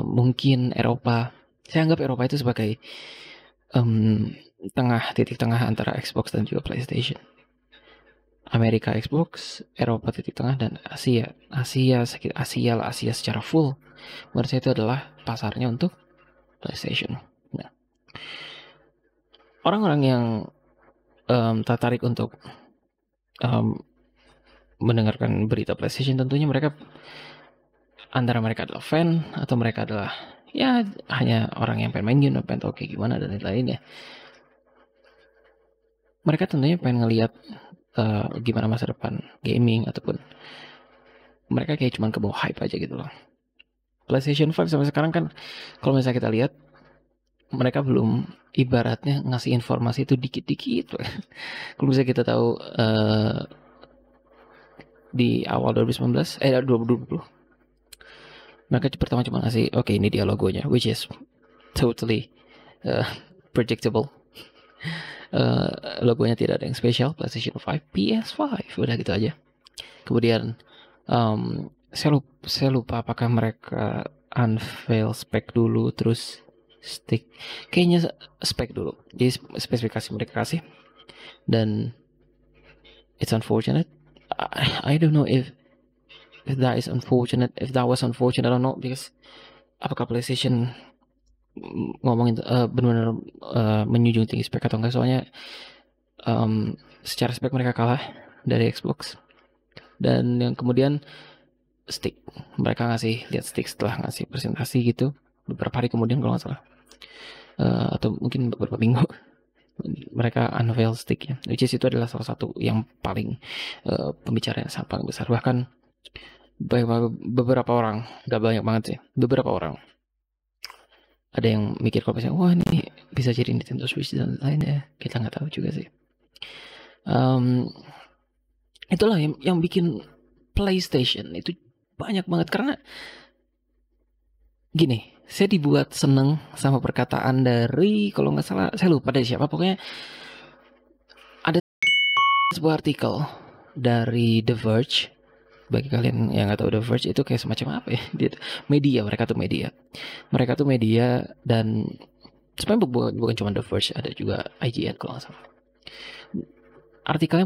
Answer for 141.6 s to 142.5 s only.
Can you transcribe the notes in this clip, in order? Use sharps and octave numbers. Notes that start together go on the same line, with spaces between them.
C#7 F#7
C#6